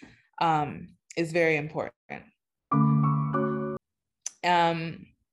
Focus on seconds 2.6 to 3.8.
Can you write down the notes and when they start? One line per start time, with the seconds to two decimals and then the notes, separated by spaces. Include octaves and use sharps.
2.71 D3 A3 C#4 B5 D6
3.03 C#6 E6
3.33 A3 C#4 F#4 C#5 D6 F#6